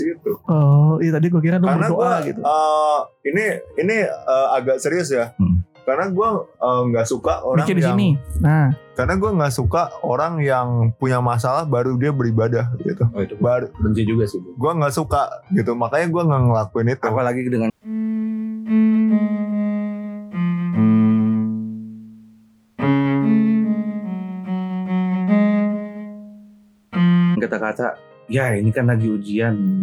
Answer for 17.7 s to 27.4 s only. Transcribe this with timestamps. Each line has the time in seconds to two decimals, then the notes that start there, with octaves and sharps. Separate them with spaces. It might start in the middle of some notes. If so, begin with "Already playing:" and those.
17.84 A3
18.67 A3
19.08 G#3
19.49 G#3
20.32 F3
20.73 A2
22.80 C#3
23.21 A3
23.63 G#3
24.04 F#3
24.45 F#3
24.86 F#3
25.28 G#3
25.69 G#3
26.93 F3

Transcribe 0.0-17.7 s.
itu. oh iya tadi gue kira lu Karena gue berdoa gitu ini ini eh, agak serius ya. Hmm. Karena gue eh, nggak suka orang di yang sini nah karena gue nggak suka orang yang punya masalah baru dia beribadah gitu. Oh itu Baru benci juga sih. gue nggak suka gitu. Makanya gue nggak ngelakuin itu. Apalagi dengan